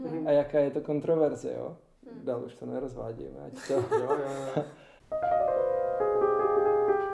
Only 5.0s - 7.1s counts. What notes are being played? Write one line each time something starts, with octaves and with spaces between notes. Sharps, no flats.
D#5
F5
D#5
D5
C5
B4
G#4
G#4
G4
G#4
G4
G4
G#4
G4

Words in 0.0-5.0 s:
Mhm. a jaká je to kontroverze, jo? Hmm. Dál už to nerozvádíme, ať to... Jo, jo, jo.